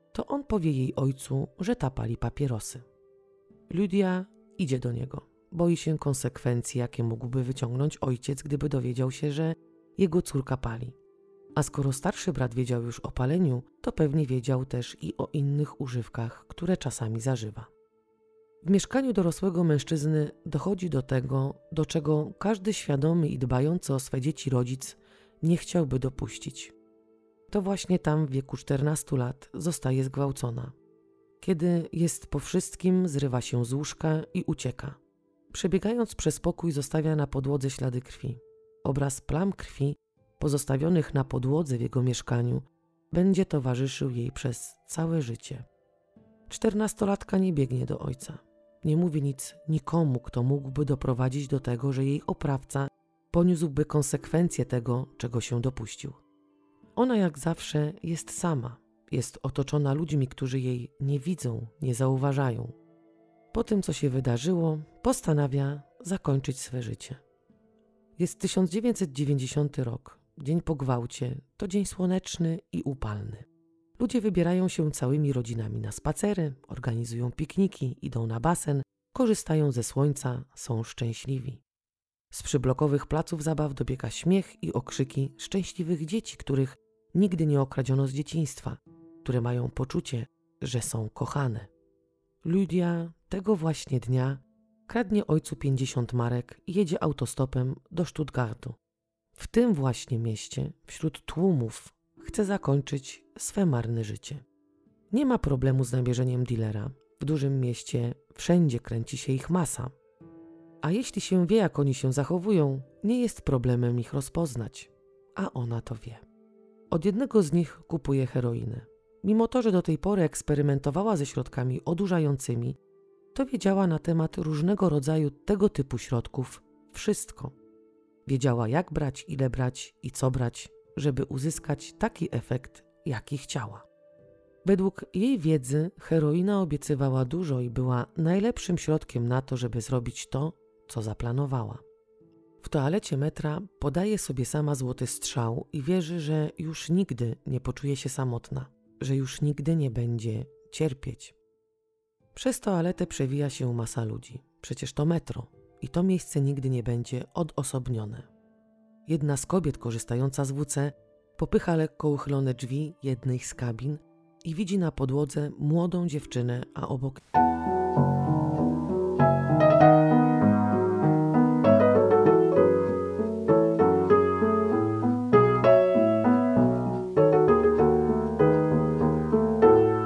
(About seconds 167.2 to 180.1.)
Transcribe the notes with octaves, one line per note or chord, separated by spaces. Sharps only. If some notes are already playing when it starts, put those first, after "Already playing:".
E2 F#5 A5
F#3
F#1
D#3
E2
F#3
F#1 E5 G#5
D#3
D#5
E5
D#3 D#5 F#5
B3
G#2
F#3
D#3
B3
G#2 C#5 E5
B4 D#5
F#3 A4 C#5
F#4 A4
E3 F#4 A4
C#5
F#2 G#4 B4
F#2
A3
E3 A4 C#5
F#2 F#4 A4
F#2 G#4
A3
A2
B3
B1 G#4
F#3 C#5 E5
A2
B3
B1
F#3
D#3 A4 C#5
F#4 A4
D#2 G#4
G#4
D#2 F#4 A4
A3
D#3 G#4 B4
D#2
D#2
A3
A2 F#4 A4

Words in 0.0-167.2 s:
to on powie jej ojcu, że ta pali papierosy. Lydia idzie do niego. Boi się konsekwencji, jakie mógłby wyciągnąć ojciec, gdyby dowiedział się, że jego córka pali. A skoro starszy brat wiedział już o paleniu, to pewnie wiedział też i o innych używkach, które czasami zażywa. W mieszkaniu dorosłego mężczyzny dochodzi do tego, do czego każdy świadomy i dbający o swe dzieci rodzic nie chciałby dopuścić. To właśnie tam w wieku 14 lat zostaje zgwałcona. Kiedy jest po wszystkim, zrywa się z łóżka i ucieka. Przebiegając przez pokój, zostawia na podłodze ślady krwi. Obraz plam krwi pozostawionych na podłodze w jego mieszkaniu będzie towarzyszył jej przez całe życie. Czternastolatka nie biegnie do ojca. Nie mówi nic nikomu, kto mógłby doprowadzić do tego, że jej oprawca poniósłby konsekwencje tego, czego się dopuścił. Ona jak zawsze jest sama, jest otoczona ludźmi, którzy jej nie widzą, nie zauważają. Po tym, co się wydarzyło, postanawia zakończyć swe życie. Jest 1990 rok, dzień po gwałcie, to dzień słoneczny i upalny. Ludzie wybierają się całymi rodzinami na spacery, organizują pikniki, idą na basen, korzystają ze słońca, są szczęśliwi. Z przyblokowych placów zabaw dobiega śmiech i okrzyki szczęśliwych dzieci, których nigdy nie okradziono z dzieciństwa, które mają poczucie, że są kochane. Ludia tego właśnie dnia kradnie ojcu 50 marek i jedzie autostopem do Stuttgartu. W tym właśnie mieście, wśród tłumów, chce zakończyć swe marne życie. Nie ma problemu z nabierzeniem dealera. W dużym mieście wszędzie kręci się ich masa. A jeśli się wie, jak oni się zachowują, nie jest problemem ich rozpoznać. A ona to wie. Od jednego z nich kupuje heroinę. Mimo to, że do tej pory eksperymentowała ze środkami odurzającymi, to wiedziała na temat różnego rodzaju tego typu środków wszystko. Wiedziała, jak brać, ile brać i co brać, żeby uzyskać taki efekt, jaki chciała. Według jej wiedzy heroina obiecywała dużo i była najlepszym środkiem na to, żeby zrobić to, co zaplanowała. W toalecie metra podaje sobie sama złoty strzał i wierzy, że już nigdy nie poczuje się samotna, że już nigdy nie będzie cierpieć. Przez toaletę przewija się masa ludzi. Przecież to metro i to miejsce nigdy nie będzie odosobnione. Jedna z kobiet korzystająca z WC popycha lekko uchylone drzwi jednej z kabin i widzi na podłodze młodą dziewczynę, a obok